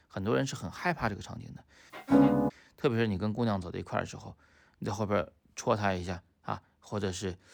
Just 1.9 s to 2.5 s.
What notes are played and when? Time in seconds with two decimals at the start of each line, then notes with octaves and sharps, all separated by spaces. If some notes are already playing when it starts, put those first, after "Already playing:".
2.09 D2 C#3 G#3 B3 C#4 D4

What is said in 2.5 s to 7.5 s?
特别是你跟姑娘走在一块的时候，你在后边戳她一下啊，或者是